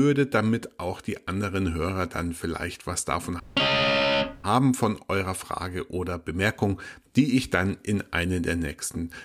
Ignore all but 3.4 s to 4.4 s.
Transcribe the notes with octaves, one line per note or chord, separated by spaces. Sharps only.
C#4 D#5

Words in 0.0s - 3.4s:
würde, damit auch die anderen Hörer dann vielleicht was davon